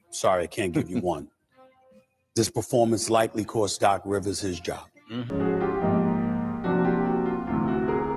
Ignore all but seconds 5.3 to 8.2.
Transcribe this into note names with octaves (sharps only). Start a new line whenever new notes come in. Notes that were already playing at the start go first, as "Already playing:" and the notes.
Already playing: G#2 F3 G#3 C#4
F#4 G#4
F4 G4
G#2 F3 A#3 D#4
C3 F3 A#3 D4 F#4
F4 G4
F#4
F4
D2 C3 E3 F4
F#4
G#4 A#4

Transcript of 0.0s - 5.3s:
Sorry, I can't give you one. This performance likely cost Doc Rivers his job mm-hmm.